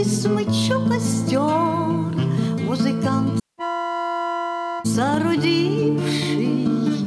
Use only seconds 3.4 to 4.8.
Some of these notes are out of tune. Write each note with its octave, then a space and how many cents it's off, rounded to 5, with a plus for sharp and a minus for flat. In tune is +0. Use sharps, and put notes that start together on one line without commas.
F4 -25 B5 +0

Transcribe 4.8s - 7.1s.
соорудивший